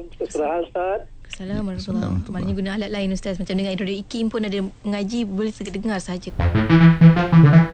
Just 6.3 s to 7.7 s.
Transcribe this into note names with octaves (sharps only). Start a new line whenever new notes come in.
F2
A2
E3
E3
E3
F3
E3
D3
E3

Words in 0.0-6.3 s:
Ustaz. Assalamualaikum warahmatullahi. Maknanya guna alat lain Ustaz Macam dengan Radio Ikim pun ada mengaji Boleh dengar saja